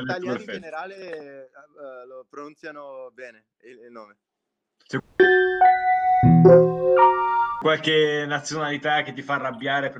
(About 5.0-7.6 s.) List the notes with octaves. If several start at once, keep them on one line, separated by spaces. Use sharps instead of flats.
F#4 G6 A6
F#5 B6
B2 E3
F#4 C5
A#5 D6 F6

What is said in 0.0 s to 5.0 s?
italiani in generale uh, lo pronunciano bene il, il nome. C'è